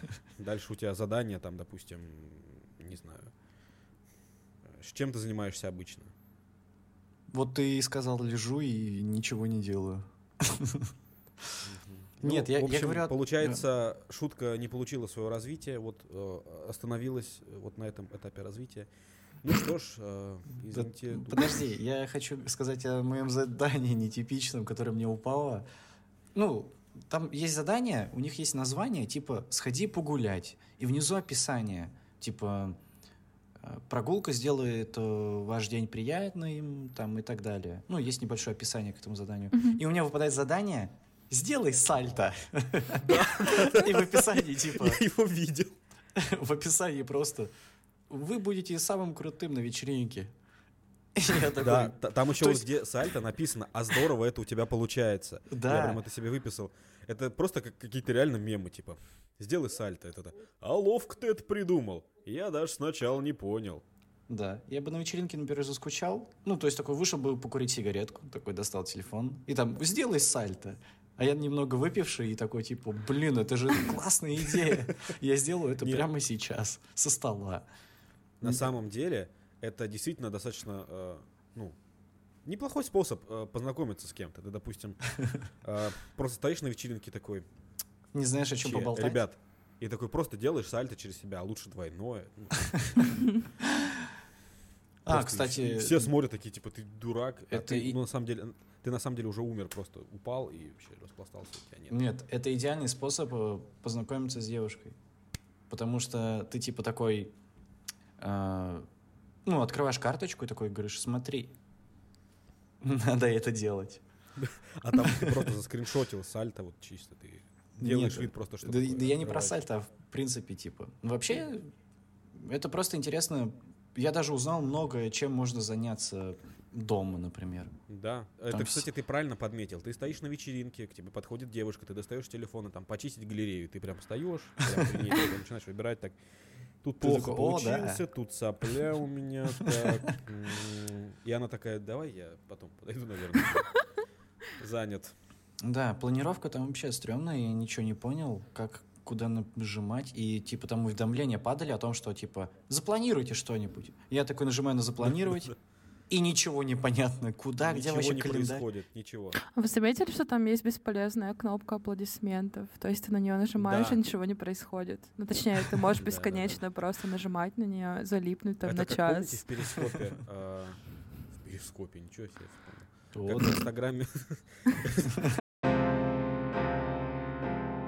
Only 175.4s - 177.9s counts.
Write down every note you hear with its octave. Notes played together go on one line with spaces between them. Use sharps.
C#2 C3 F3 G#3 C4
C#2 C3 F3 G#3 C4
C#2 C3 F3 G#3 C4